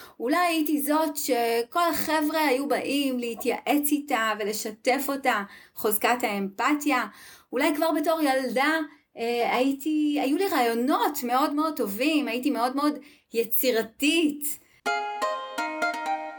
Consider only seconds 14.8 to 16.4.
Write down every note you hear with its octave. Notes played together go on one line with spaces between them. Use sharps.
G#4 F5
C5 D#5
D#4 F5
F5
D#4
G5